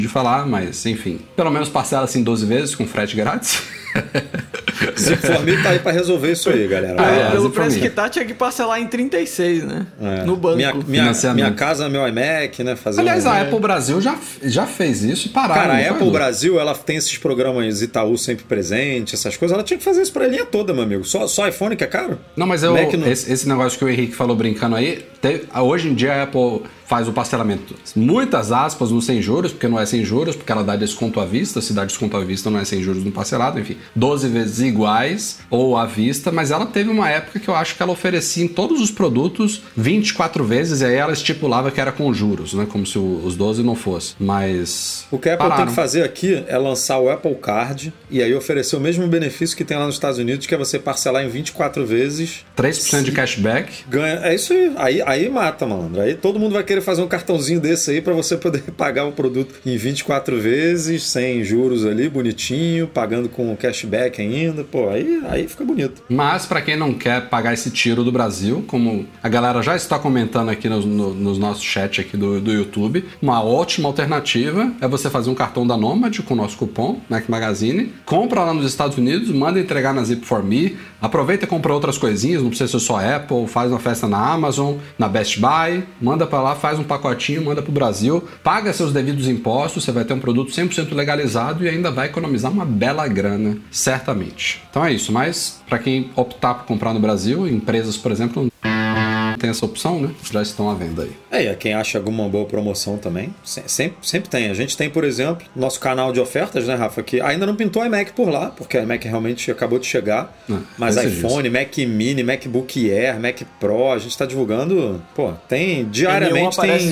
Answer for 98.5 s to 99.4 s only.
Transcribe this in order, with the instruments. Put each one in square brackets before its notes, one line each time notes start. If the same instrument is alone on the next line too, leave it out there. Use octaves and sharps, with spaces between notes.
[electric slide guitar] A2 [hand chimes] G#6
[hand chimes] G#6
[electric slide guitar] A2 [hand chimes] G#6
[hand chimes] G#6